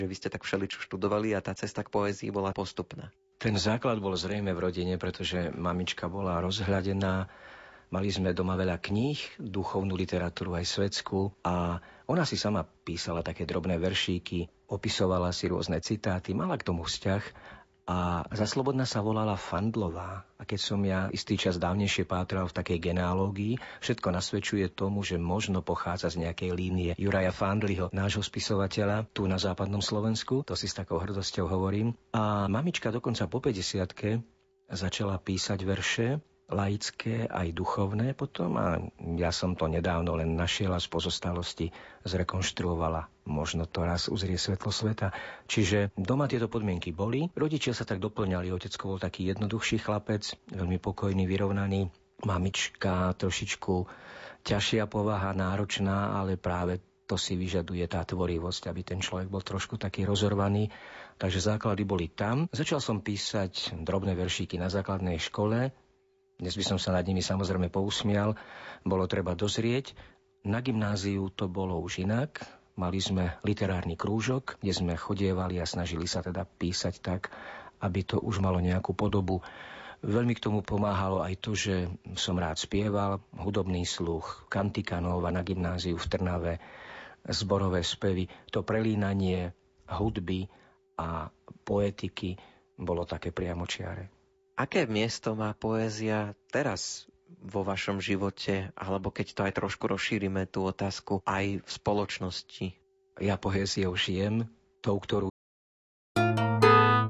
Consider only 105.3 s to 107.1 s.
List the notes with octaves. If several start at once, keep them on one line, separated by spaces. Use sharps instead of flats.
A2 F4
A#3
B3 G#4 A4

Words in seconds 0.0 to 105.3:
že vy ste tak všeličo študovali a tá cesta k poézii bola postupná. Ten základ bol zrejme v rodine, pretože mamička bola rozhľadená, Mali sme doma veľa kníh, duchovnú literatúru aj svetskú a ona si sama písala také drobné veršíky, opisovala si rôzne citáty, mala k tomu vzťah a za Slobodna sa volala Fandlová. A keď som ja istý čas dávnejšie pátral v takej genealógii, všetko nasvedčuje tomu, že možno pochádza z nejakej línie Juraja Fandliho, nášho spisovateľa, tu na západnom Slovensku. To si s takou hrdosťou hovorím. A mamička dokonca po 50 začala písať verše laické aj duchovné potom a ja som to nedávno len našiel a z pozostalosti zrekonštruovala. Možno to raz uzrie svetlo sveta. Čiže doma tieto podmienky boli. Rodičia sa tak doplňali. Otecko bol taký jednoduchší chlapec, veľmi pokojný, vyrovnaný. Mamička trošičku ťažšia povaha, náročná, ale práve to si vyžaduje tá tvorivosť, aby ten človek bol trošku taký rozorvaný. Takže základy boli tam. Začal som písať drobné veršíky na základnej škole, dnes by som sa nad nimi samozrejme pousmial. Bolo treba dozrieť. Na gymnáziu to bolo už inak. Mali sme literárny krúžok, kde sme chodievali a snažili sa teda písať tak, aby to už malo nejakú podobu. Veľmi k tomu pomáhalo aj to, že som rád spieval, hudobný sluch, kantika nova na gymnáziu v Trnave, zborové spevy. To prelínanie hudby a poetiky bolo také priamočiare. Aké miesto má poézia teraz vo vašom živote, alebo keď to aj trošku rozšírime tú otázku, aj v spoločnosti? Ja poéziou žijem, tou, ktorú